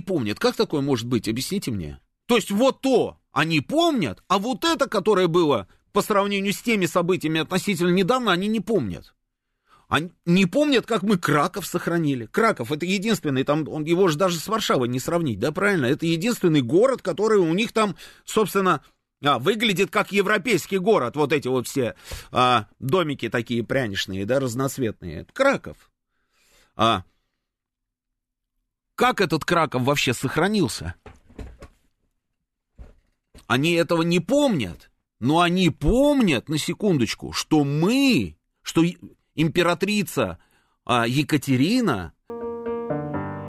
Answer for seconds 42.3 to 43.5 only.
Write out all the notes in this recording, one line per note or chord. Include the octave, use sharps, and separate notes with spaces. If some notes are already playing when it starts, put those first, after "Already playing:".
Already playing: A#3
A#3
A#3
D3
G2